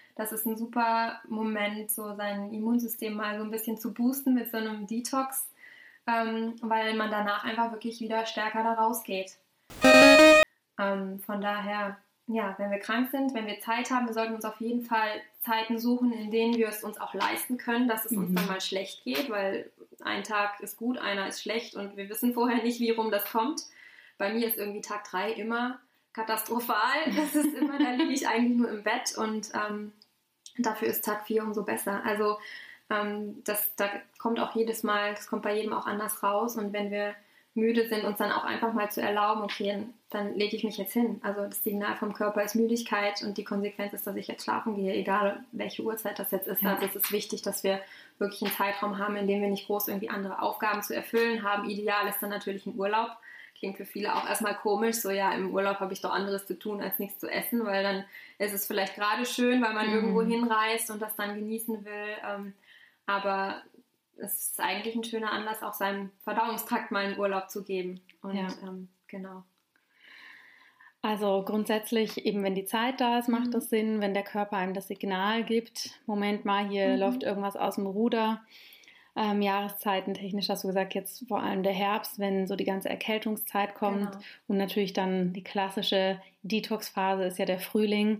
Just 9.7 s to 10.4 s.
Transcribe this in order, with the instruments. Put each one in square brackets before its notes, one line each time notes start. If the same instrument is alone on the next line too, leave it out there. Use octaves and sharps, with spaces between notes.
[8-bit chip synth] C4 [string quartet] D#5
[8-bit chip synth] C4
C#4
D#4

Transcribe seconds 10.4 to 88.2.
Ähm, von daher, ja, wenn wir krank sind, wenn wir Zeit haben, wir sollten uns auf jeden Fall Zeiten suchen, in denen wir es uns auch leisten können, dass es mhm. uns dann mal schlecht geht, weil ein Tag ist gut, einer ist schlecht und wir wissen vorher nicht, wie rum das kommt. Bei mir ist irgendwie Tag drei immer katastrophal. Das ist immer, da liege ich eigentlich nur im Bett und ähm, dafür ist Tag 4 umso besser. Also ähm, das, da kommt auch jedes Mal, das kommt bei jedem auch anders raus. Und wenn wir müde sind, uns dann auch einfach mal zu erlauben, okay, dann lege ich mich jetzt hin. Also das Signal vom Körper ist Müdigkeit und die Konsequenz ist, dass ich jetzt schlafen gehe, egal welche Uhrzeit das jetzt ist. Ja. Also es ist wichtig, dass wir wirklich einen Zeitraum haben, in dem wir nicht groß irgendwie andere Aufgaben zu erfüllen haben. Ideal ist dann natürlich ein Urlaub. Klingt für viele auch erstmal komisch, so ja, im Urlaub habe ich doch anderes zu tun, als nichts zu essen, weil dann ist es vielleicht gerade schön, weil man mhm. irgendwo hinreist und das dann genießen will. Ähm, aber es ist eigentlich ein schöner Anlass, auch seinem Verdauungstrakt mal einen Urlaub zu geben. Und ja. ähm, genau. Also grundsätzlich, eben wenn die Zeit da ist, macht mhm. das Sinn, wenn der Körper einem das Signal gibt, Moment mal, hier mhm. läuft irgendwas aus dem Ruder. Ähm, Jahreszeiten technisch hast du gesagt, jetzt vor allem der Herbst, wenn so die ganze Erkältungszeit kommt genau. und natürlich dann die klassische Detox-Phase ist ja der Frühling.